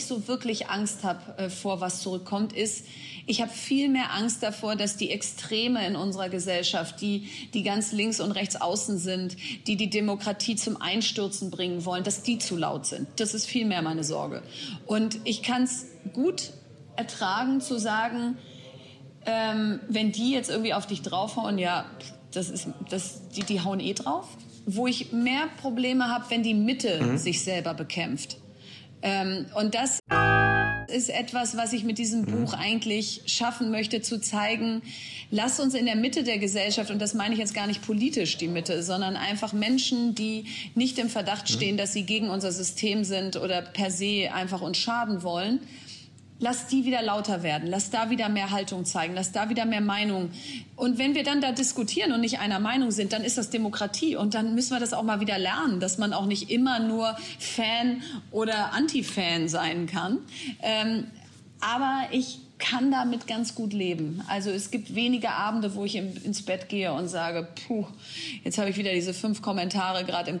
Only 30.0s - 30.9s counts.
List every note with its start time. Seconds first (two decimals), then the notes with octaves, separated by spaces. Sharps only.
30.11 A1 E3 G4 G#5 C#6 D#6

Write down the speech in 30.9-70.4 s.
ist etwas, was ich mit diesem mhm. Buch eigentlich schaffen möchte, zu zeigen, lass uns in der Mitte der Gesellschaft, und das meine ich jetzt gar nicht politisch die Mitte, sondern einfach Menschen, die nicht im Verdacht mhm. stehen, dass sie gegen unser System sind oder per se einfach uns schaden wollen, lass die wieder lauter werden, lass da wieder mehr Haltung zeigen, lass da wieder mehr Meinung. Und wenn wir dann da diskutieren und nicht einer Meinung sind, dann ist das Demokratie und dann müssen wir das auch mal wieder lernen, dass man auch nicht immer nur Fan oder Anti-Fan sein kann. Ähm, aber ich kann damit ganz gut leben. Also es gibt wenige Abende, wo ich ins Bett gehe und sage, puh, jetzt habe ich wieder diese fünf Kommentare gerade im